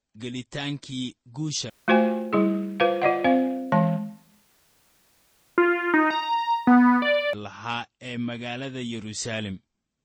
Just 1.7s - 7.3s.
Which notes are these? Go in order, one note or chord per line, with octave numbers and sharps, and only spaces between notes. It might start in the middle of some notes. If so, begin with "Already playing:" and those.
A3 F4 F#4 C5 G5 G#5
G3 E4 G#4
F4 B4 C5 F5
F4 D5 D#5 F#5
C4 C5 F5
E3 G#3 A5
F4
D#4
A#5
B3
D5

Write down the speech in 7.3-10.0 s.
lahaa ee magaalada yeruusaalem